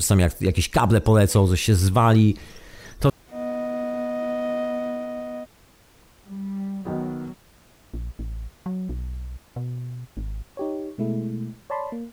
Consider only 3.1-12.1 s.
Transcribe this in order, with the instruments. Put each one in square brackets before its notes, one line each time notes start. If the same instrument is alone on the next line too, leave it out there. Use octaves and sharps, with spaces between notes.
[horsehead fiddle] B3 D#5
[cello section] G3
[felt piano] B1 D#3 B3 [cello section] F#3
[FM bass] A#1
A1
F#3
B1
B2
G#1
[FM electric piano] D#4 G4 C#5
B2 G#3 A3 E4
C#5 D5 A5 B5 C6
A#3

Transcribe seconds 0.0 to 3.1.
czasami jak jakieś kable polecą, coś się zwali, to